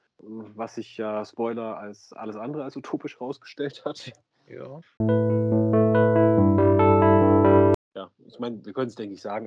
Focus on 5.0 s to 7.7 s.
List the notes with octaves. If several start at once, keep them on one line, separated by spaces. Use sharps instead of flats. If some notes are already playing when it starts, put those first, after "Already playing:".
Already playing: A2 A3
B4
E4
A2
A3
B4
E4
G2
G3
A4
E4
G2
G3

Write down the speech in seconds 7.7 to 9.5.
Ja, ich meine, wir können es, denke ich, sagen.